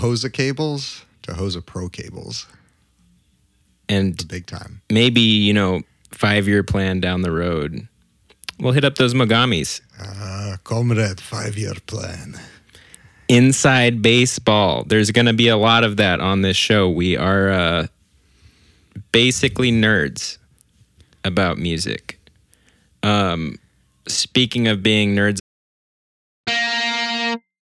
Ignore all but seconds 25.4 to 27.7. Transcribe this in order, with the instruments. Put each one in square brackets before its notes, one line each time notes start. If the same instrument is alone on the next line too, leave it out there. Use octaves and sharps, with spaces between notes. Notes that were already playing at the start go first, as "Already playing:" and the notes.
[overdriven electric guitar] A#3